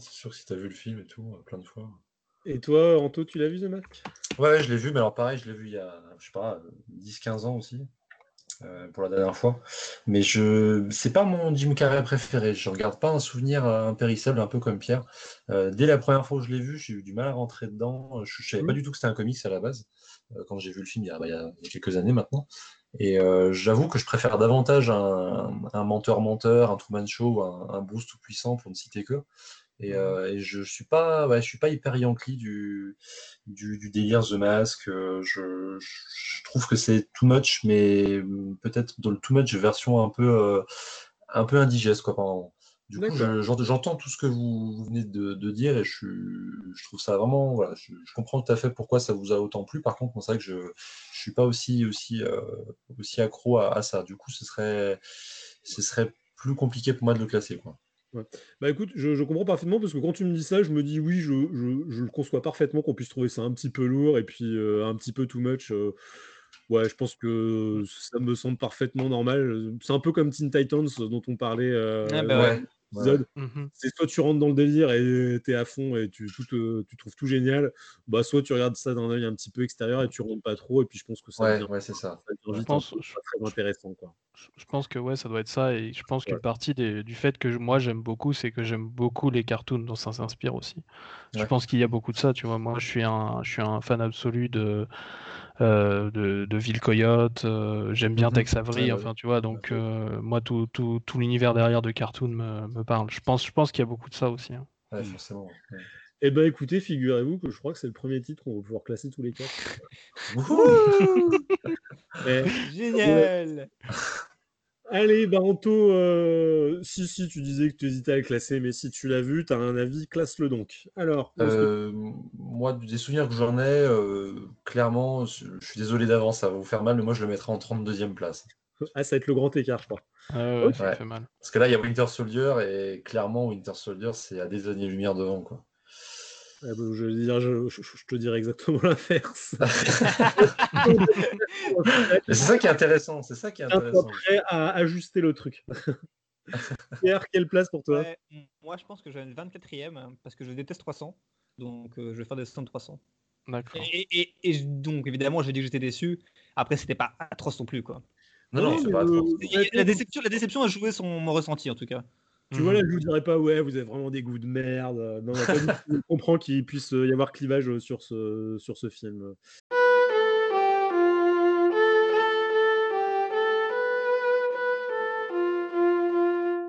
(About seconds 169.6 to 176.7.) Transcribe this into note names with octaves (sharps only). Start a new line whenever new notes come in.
B4
A4
G4
F4
A4
A4
A4
G4
A4
B4
B4
A4
F4
F4
F4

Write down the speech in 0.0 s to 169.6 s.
C'est sûr que si t'as vu le film et tout, plein de fois. Et toi, Anto, tu l'as vu, The Mask Ouais, je l'ai vu, mais alors pareil, je l'ai vu il y a, je sais pas, 10-15 ans aussi, euh, pour la dernière fois. Mais je, c'est pas mon Jim Carrey préféré. Je regarde pas un souvenir impérissable, un peu comme Pierre. Euh, dès la première fois que je l'ai vu, j'ai eu du mal à rentrer dedans. Je, savais pas du tout que c'était un comics à la base, euh, quand j'ai vu le film il y, a, a, quelques années maintenant. Et j'avoue que je préfère davantage un menteur-menteur, un, Truman Show, un, un Bruce tout-puissant, pour ne citer que. Et, je, je suis pas, ouais, je suis pas hyper yankee du, du, du délire The Mask. Je, je, trouve que c'est too much, mais peut-être dans le too much version un peu, un peu indigeste quoi. Pendant. Du coup, j'entends tout ce que vous venez de, dire et je, je, trouve ça vraiment. Voilà, je, comprends tout à fait pourquoi ça vous a autant plu. Par contre, c'est vrai que je ne suis pas aussi, aussi, euh, aussi accro à, ça. Du coup, ce serait, ce serait plus compliqué pour moi de le classer. Quoi. Bah écoute, je, comprends parfaitement parce que quand tu me dis ça, je me dis oui, je, le conçois parfaitement qu'on puisse trouver ça un petit peu lourd et puis euh, un petit peu too much. Euh, ouais, je pense que ça me semble parfaitement normal. C'est un peu comme Teen Titans dont on parlait. Ah bah ouais. Mhm. C'est soit tu rentres dans le délire et t'es à fond et tu, tout, tu trouves tout génial, bah soit tu regardes ça d'un œil un petit peu extérieur et tu rentres pas trop et puis je pense que ça ouais, ouais c'est ça. je pense, très intéressant quoi. Je pense que ouais ça doit être ça et je pense qu'une partie du fait que moi j'aime beaucoup c'est que j'aime beaucoup les cartoons dont ça s'inspire aussi. Je pense qu'il y a beaucoup de ça tu vois moi je suis un je suis un fan absolu de euh, de, de Ville Coyote, euh, j'aime bien mhm. Tex Avery, enfin tu vois, donc euh, moi tout, tout, tout l'univers derrière de cartoon me, me, parle. Je pense, je pense qu'il y a beaucoup de ça aussi. Hein. Ouais, forcément. Eh ben écoutez, figurez-vous que je crois que c'est le premier titre qu'on va pouvoir classer tous les quatre. Génial Allez, Baranto, euh, si, si, tu disais que tu hésitais à le classer, mais si tu l'as vu, tu as un avis, classe-le donc. Alors, euh, moi, des souvenirs que j'en ai, euh, clairement, je suis désolé d'avance, ça va vous faire mal, mais moi, je le mettrais en 32e place. Ah, ça va être le grand écart, je crois. Ah ouais, ça fait mal. Parce que là, il y a Winter Soldier, et clairement, Winter Soldier, c'est à des années-lumière devant, quoi. Je, dire, je, te dirais exactement l'inverse. c'est ça qui est intéressant. C'est ça qui est intéressant. prêt à ajuster le truc. Pierre, quelle place pour toi? Moi, je pense que j'ai une 24e hein, parce que je déteste 300. Donc, euh, je vais faire des 100 de 300. D'accord. Et, donc, évidemment, je dit que j'étais déçu. Après, c'était pas atroce non plus. Quoi. Non, non, c'est pas atroce. La déception, la déception a joué son, mon ressenti, en tout cas. Tu vois, là, je vous dirais pas, ouais, vous avez vraiment des goûts de merde. Non, je comprends qu'il puisse y avoir clivage sur ce, sur ce film.